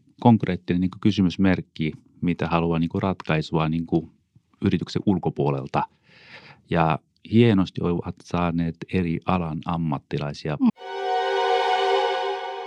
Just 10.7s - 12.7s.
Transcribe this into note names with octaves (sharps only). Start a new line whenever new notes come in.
G4 A#4 C5 F#5 G#5